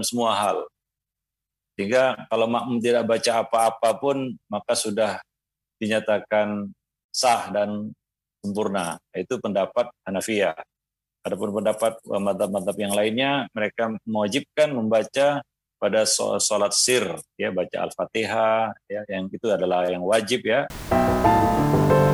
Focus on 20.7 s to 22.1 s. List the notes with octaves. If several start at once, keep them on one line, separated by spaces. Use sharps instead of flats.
B1 E5 G5
B1
A2 F5 A5
A2
D3
G1
D3 A4 C5